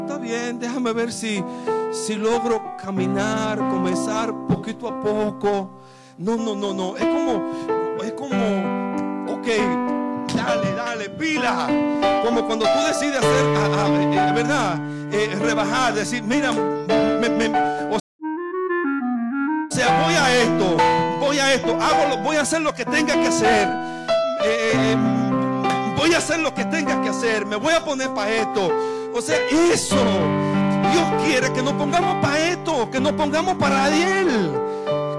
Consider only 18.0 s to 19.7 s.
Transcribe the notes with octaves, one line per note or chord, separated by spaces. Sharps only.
D#4
F4
F#4
F4
C#4
B3
A#3
C#4
D#4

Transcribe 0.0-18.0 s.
está bien, déjame ver si, si logro caminar, comenzar poquito a poco. No, no, no, no, es como, es como, ok, dale, dale, pila. Como cuando tú decides hacer, eh, ¿verdad? Eh, rebajar, decir, mira, o